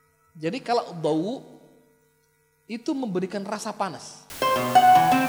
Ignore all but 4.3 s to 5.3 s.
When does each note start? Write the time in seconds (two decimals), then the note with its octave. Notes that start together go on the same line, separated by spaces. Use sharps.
4.42 C5
4.56 B2
4.75 F#5
4.95 E3
5.12 C4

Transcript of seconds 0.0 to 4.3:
Jadi kalau dau itu memberikan rasa panas.